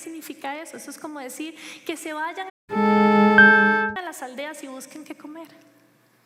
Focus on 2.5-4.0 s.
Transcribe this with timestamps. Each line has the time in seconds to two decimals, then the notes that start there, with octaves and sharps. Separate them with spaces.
2.73 G#3 A4
3.38 G6